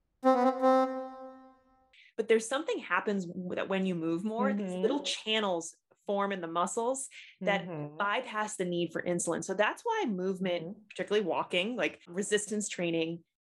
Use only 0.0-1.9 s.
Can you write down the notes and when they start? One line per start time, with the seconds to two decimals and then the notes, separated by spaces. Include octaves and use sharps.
0.25 C4
0.34 B3
0.43 C4
0.62 C4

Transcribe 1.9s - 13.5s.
but there's something happens that when you move more, these Mhm. little channels form in the muscles that Mhm. bypass the need for insulin. So that's why movement, Mhm. particularly walking, like resistance training,